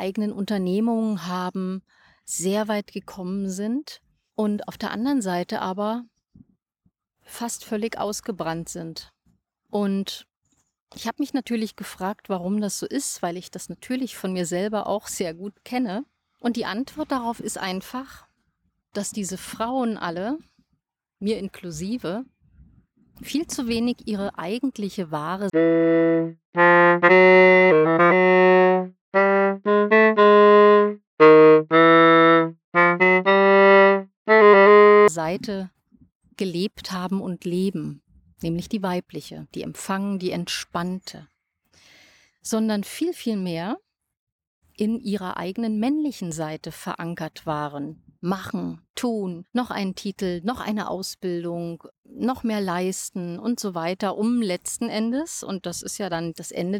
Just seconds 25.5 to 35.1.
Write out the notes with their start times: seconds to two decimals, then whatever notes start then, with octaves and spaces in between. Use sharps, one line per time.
25.54 E3
26.57 F3
27.03 F3
27.09 F#3
27.71 D#3
27.86 E3
27.99 F3
28.11 F#3
29.15 G3
29.66 G#3
29.91 A3
30.17 G#3
31.20 D#3
31.72 E3
32.75 F3
33.00 F#3
33.26 G3
34.29 A3
34.41 G#3
34.54 G3
34.67 G#3